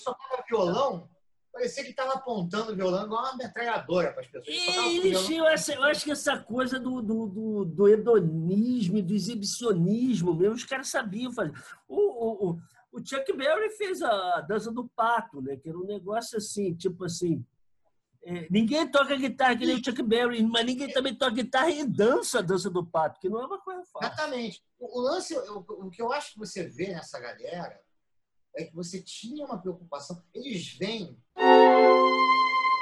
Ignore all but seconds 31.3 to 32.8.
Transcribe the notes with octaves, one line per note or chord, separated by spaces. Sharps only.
C4 F#4 A4 A#5
C6